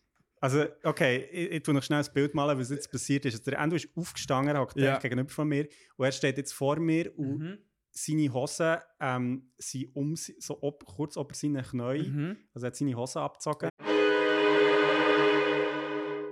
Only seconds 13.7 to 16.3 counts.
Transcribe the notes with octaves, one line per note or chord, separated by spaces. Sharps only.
D3 D#3 D#4 G#4 B4 C5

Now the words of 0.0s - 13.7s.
Also, okay, ich, ich tue noch schnell ein Bild malen, was jetzt passiert ist. Der Endo ist aufgestanden, hockt Ja. gegenüber von mir und er steht jetzt vor mir und Mhm. seine Hosen ähm, sind um, so ob, kurz über seine Knie. Mhm. Also er hat seine Hosen abgezogen.